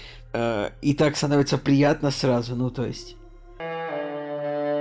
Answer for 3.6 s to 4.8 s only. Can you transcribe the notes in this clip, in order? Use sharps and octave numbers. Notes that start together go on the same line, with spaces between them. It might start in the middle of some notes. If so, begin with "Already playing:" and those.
Already playing: E3
D3
D3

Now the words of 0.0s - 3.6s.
Э, и так становится приятно сразу, ну то есть,